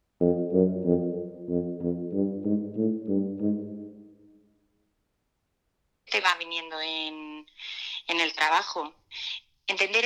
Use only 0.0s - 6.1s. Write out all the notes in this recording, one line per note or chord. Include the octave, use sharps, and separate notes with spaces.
F2
F#2
F2
F2
F2
G2
G#2
A2
G2
G#2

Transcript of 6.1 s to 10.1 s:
te va viniendo en, en el trabajo. Entender